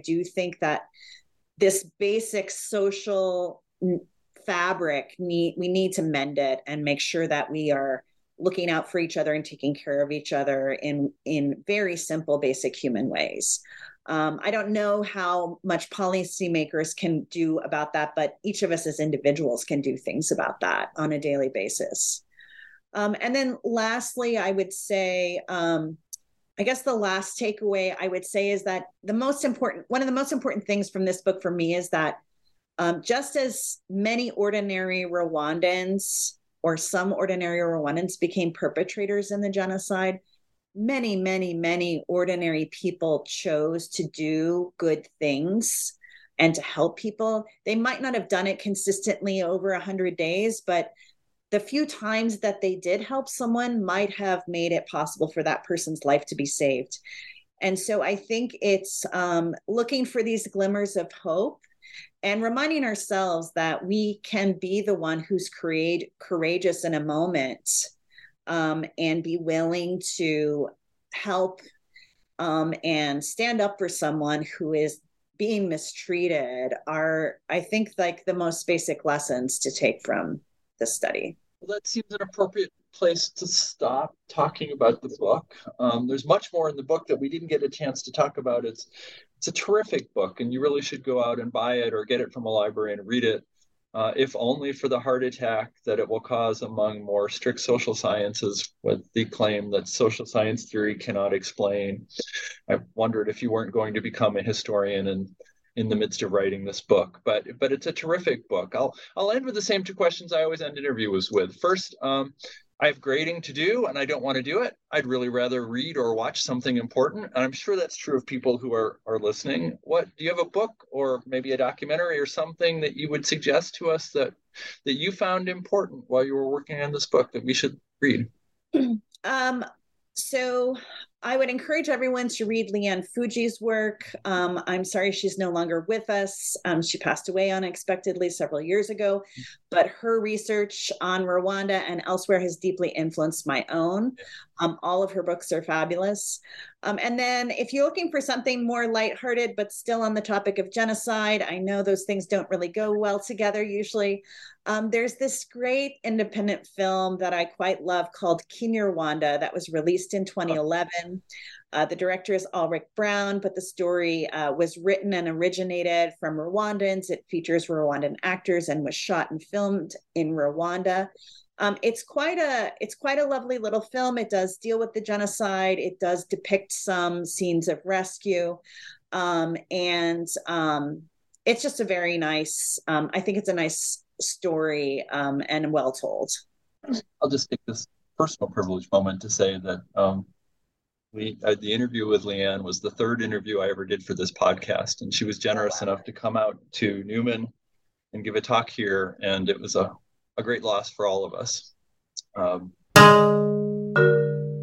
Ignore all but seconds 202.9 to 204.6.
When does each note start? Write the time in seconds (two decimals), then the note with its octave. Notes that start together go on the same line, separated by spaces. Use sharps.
202.96 D3 G#3
203.96 D3 F#4 A#4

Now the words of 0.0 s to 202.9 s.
do think that this basic social fabric need we need to mend it and make sure that we are looking out for each other and taking care of each other in in very simple basic human ways. Um, i don't know how much policymakers can do about that but each of us as individuals can do things about that on a daily basis um, and then lastly, I would say, um, I guess the last takeaway I would say is that the most important, one of the most important things from this book for me is that um, just as many ordinary Rwandans or some ordinary Rwandans became perpetrators in the genocide, many, many, many ordinary people chose to do good things and to help people. They might not have done it consistently over 100 days, but the few times that they did help someone might have made it possible for that person's life to be saved. And so I think it's um, looking for these glimmers of hope and reminding ourselves that we can be the one who's create, courageous in a moment um, and be willing to help um, and stand up for someone who is being mistreated are i think like the most basic lessons to take from the study. Well, that seems an appropriate place to stop talking about the book. Um, there's much more in the book that we didn't get a chance to talk about. It's it's a terrific book, and you really should go out and buy it or get it from a library and read it. Uh, if only for the heart attack that it will cause among more strict social sciences with the claim that social science theory cannot explain. I wondered if you weren't going to become a historian and in the midst of writing this book. But but it's a terrific book. I'll I'll end with the same two questions I always end interviews with. First, um, I have grading to do and I don't want to do it. I'd really rather read or watch something important. And I'm sure that's true of people who are are listening. What do you have a book or maybe a documentary or something that you would suggest to us that that you found important while you were working on this book that we should read? Um so I would encourage everyone to read Lee Ann Fujii's work. Um, I'm sorry she's no longer with us. Um, she passed away unexpectedly several years ago, but her research on Rwanda and elsewhere has deeply influenced my own. Um, all of her books are fabulous. Um, and then, if you're looking for something more lighthearted, but still on the topic of genocide, I know those things don't really go well together usually. Um, there's this great independent film that I quite love called Kinyarwanda that was released in 2011. Uh, the director is Alrick Brown, but the story uh, was written and originated from Rwandans. It features Rwandan actors and was shot and filmed in Rwanda. Um, it's quite a it's quite a lovely little film. It does deal with the genocide. It does depict some scenes of rescue, um, and um, it's just a very nice. Um, I think it's a nice story um, and well told. I'll just take this personal privilege moment to say that um, we uh, the interview with Lee Ann was the third interview I ever did for this podcast, and she was generous enough to come out to Newman and give a talk here, and it was a a great loss for all of us. Um,